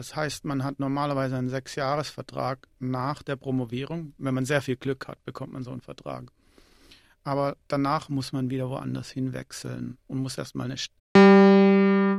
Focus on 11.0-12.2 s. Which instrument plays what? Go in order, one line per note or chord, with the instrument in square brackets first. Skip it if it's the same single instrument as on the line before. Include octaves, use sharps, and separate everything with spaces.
[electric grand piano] G3